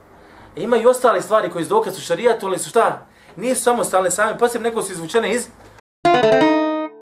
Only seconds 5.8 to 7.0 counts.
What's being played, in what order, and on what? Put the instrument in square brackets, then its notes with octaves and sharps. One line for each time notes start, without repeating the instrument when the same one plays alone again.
[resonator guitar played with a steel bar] F4
B3
A3
C4
D#4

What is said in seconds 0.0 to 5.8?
E ima i ostale stvari koje su dokaz u šarijatu, ali su šta? Nisu samostalne sami, posebno neko su izvučene iz